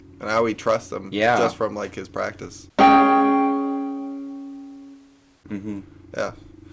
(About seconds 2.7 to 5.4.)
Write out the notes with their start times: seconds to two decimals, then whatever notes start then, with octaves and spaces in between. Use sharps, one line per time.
2.79 C#4 G#4 G5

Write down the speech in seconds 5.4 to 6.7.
Mm-hmm. Yeah.